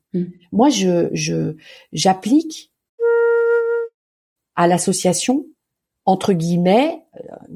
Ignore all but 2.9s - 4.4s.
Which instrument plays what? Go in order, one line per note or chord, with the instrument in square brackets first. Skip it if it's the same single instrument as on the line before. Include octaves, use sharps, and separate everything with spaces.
[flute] A#4